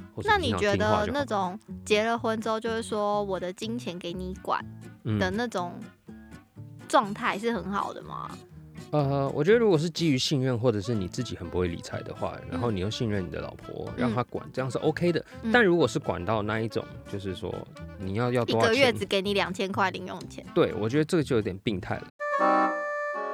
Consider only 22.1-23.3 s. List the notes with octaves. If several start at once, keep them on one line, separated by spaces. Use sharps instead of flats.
D5
C#5
G3 C4 D#4 F#4 D5
G#3 C#4 F#4